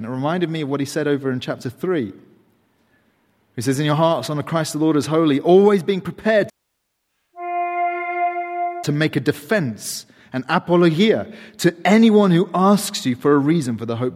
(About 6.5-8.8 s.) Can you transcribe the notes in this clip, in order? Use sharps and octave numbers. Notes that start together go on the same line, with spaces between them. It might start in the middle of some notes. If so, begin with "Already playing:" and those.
F4 F5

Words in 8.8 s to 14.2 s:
to make a defense, an apologia, to anyone who asks you for a reason for the hope